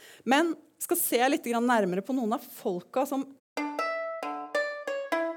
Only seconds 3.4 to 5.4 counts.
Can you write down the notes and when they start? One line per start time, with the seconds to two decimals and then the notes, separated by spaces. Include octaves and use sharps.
3.57 D4
3.79 E5
4.23 D3
4.55 D5
4.87 C#5
5.12 E4